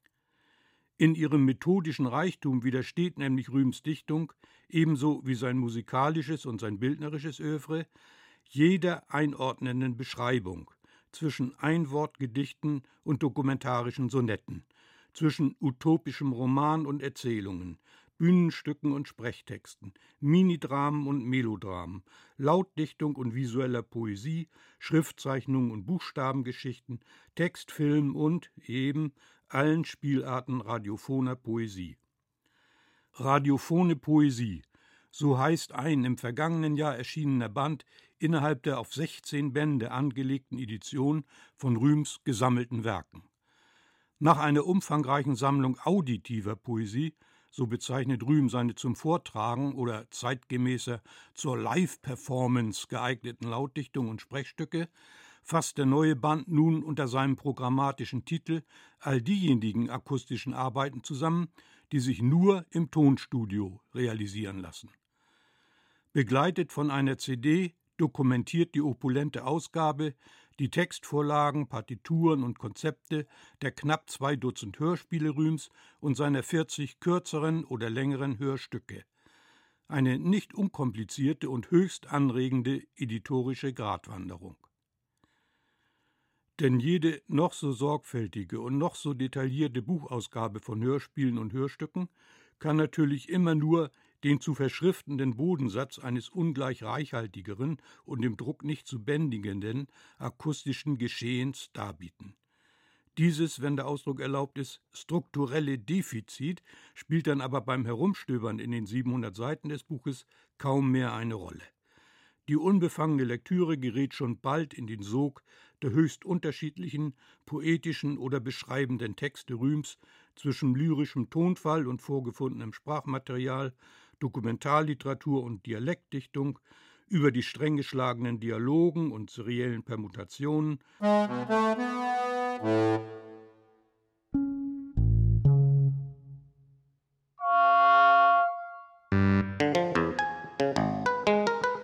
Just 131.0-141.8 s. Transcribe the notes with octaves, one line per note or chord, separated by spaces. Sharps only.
G#3
B2
A3
B3
A2
C#4
A1
C#3
F5 C#6
G2
D3
F3
E2
G#5
C#3
G#1
B4
G#3
A#4
B4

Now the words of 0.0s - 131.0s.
In ihrem methodischen Reichtum widersteht nämlich Rühms Dichtung, ebenso wie sein musikalisches und sein bildnerisches Övre, jeder einordnenden Beschreibung zwischen Einwortgedichten und dokumentarischen Sonetten, zwischen utopischem Roman und Erzählungen, Bühnenstücken und Sprechtexten, Minidramen und Melodramen, Lautdichtung und visueller Poesie, Schriftzeichnungen und Buchstabengeschichten, Textfilm und eben allen Spielarten radiophoner Poesie. Radiophone Poesie, so heißt ein im vergangenen Jahr erschienener Band innerhalb der auf 16 Bände angelegten Edition von Rühms gesammelten Werken. Nach einer umfangreichen Sammlung auditiver Poesie so bezeichnet Rühm seine zum Vortragen oder zeitgemäßer zur Live-Performance geeigneten Lautdichtung und Sprechstücke, fasst der neue Band nun unter seinem programmatischen Titel all diejenigen akustischen Arbeiten zusammen, die sich nur im Tonstudio realisieren lassen. Begleitet von einer CD dokumentiert die opulente Ausgabe die Textvorlagen, Partituren und Konzepte der knapp zwei Dutzend Hörspiele Rühms und seiner 40 kürzeren oder längeren Hörstücke. Eine nicht unkomplizierte und höchst anregende editorische Gratwanderung. Denn jede noch so sorgfältige und noch so detaillierte Buchausgabe von Hörspielen und Hörstücken kann natürlich immer nur den zu verschriftenden Bodensatz eines ungleich reichhaltigeren und im Druck nicht zu bändigenden akustischen Geschehens darbieten. Dieses, wenn der Ausdruck erlaubt ist, strukturelle Defizit spielt dann aber beim Herumstöbern in den 700 Seiten des Buches kaum mehr eine Rolle. Die unbefangene Lektüre gerät schon bald in den Sog der höchst unterschiedlichen, poetischen oder beschreibenden Texte Rühms zwischen lyrischem Tonfall und vorgefundenem Sprachmaterial, Dokumentarliteratur und Dialektdichtung, über die streng geschlagenen Dialogen und seriellen Permutationen,